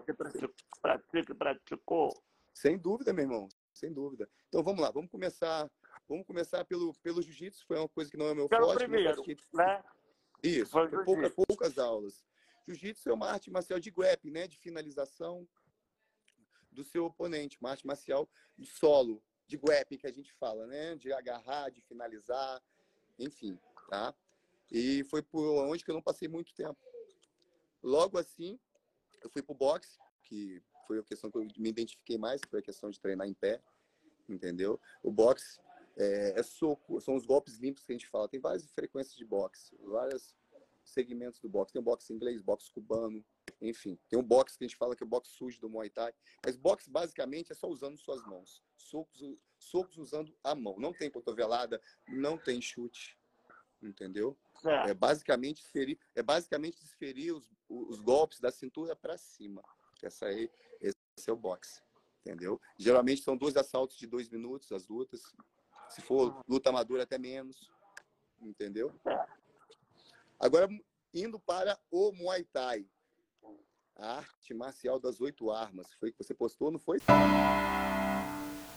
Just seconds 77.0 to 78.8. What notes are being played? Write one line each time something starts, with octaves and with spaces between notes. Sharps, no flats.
C2 D4 E5 B5